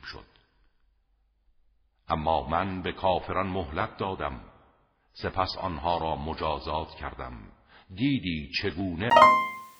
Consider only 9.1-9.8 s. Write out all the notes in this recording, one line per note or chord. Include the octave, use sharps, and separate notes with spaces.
A#5
D#5
C6